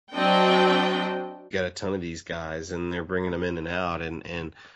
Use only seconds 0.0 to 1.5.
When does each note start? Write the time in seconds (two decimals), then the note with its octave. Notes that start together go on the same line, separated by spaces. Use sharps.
0.15 F#3 C4 D4 D#5 G5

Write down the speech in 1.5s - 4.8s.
got a ton of these guys, and they're bringing them in and out, and and